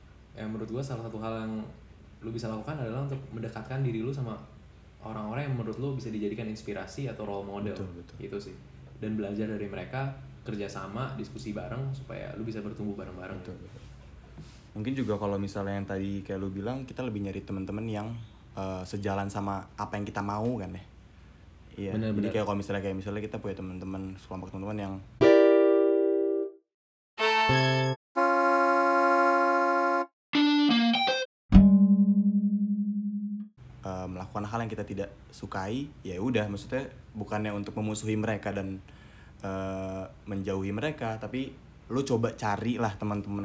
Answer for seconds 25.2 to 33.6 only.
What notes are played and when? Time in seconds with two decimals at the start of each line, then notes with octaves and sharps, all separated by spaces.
25.21 E4 G4 A#4 B4 D5
27.19 A3 A4 A#5
27.49 C3 G#6
28.16 C#4 F4
30.35 D4
30.70 A#3
30.95 G5
31.08 C5
31.52 G3 G#3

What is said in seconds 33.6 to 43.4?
eh, melakukan hal yang kita tidak sukai, ya udah maksudnya bukannya untuk memusuhi mereka dan eh, menjauhi mereka, tapi lu coba cari lah teman-teman.